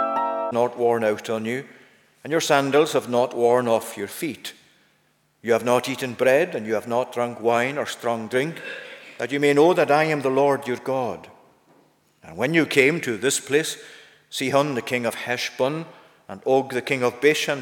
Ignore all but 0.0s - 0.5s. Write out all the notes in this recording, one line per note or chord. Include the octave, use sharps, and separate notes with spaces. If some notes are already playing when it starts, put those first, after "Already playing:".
Already playing: A#3 C#4 E4 E5 G5
A#5